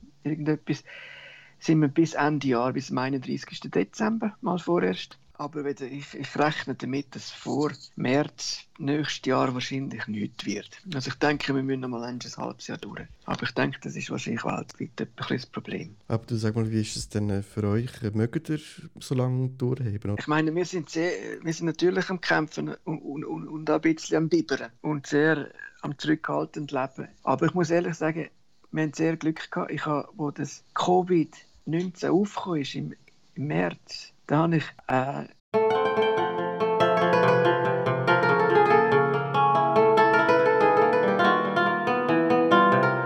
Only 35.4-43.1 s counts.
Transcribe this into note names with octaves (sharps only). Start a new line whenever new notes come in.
A3
C4 F#5
G5
A3
G5
F3 F#5
F3
A3
F3 E5
F3 C#5
B4
C3 B4
F3
C3
C3
F3 A#4
A#4
C#3
A4
F3
G#4
A#3 G#4 A4
C#3
A#3
C#4
E4
A3
E4 A4
A#4
E4
B4
E4
A4
D#3 G#4
A#3 A4
B4
G3 G4
F4
D#3 F#4
G3
F4
A#3
B3
E3
B3
G3 F4
C3
A#4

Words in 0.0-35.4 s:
irgendetwas sind wir bis Ende Jahr, bis zum 31. Dezember mal vorerst aber ich, ich rechne damit, dass vor März nächstes Jahr wahrscheinlich nichts wird. Also ich denke, wir müssen noch mal ein halbes Jahr durch. Aber ich denke, das ist wahrscheinlich weltweit ein das Problem. Aber du sag mal, wie ist es denn äh, für euch? Mögt ihr so lange durchheben? Ich meine, wir sind, sehr, wir sind natürlich am Kämpfen und, und, und, und ein bisschen am Bibbern und sehr am zurückhaltend leben. Aber ich muss ehrlich sagen, wir haben sehr Glück gehabt. Ich habe, wo das Covid-19 aufgekommen ist, im, im März, da habe ich äh,